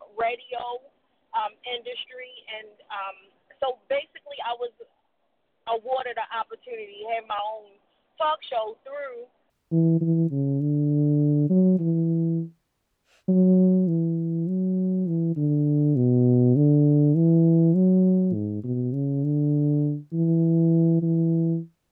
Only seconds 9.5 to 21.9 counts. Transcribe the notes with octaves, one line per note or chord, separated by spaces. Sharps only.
E3
E3
C#3
D3
F#3
E3
F#3
E3
F#3
E3
D3
B2
D3
E3
F#3
G#2
B2
C#3
D3
E3
E3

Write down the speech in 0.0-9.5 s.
radio um, industry, and um, so basically I was awarded an opportunity to have my own talk show through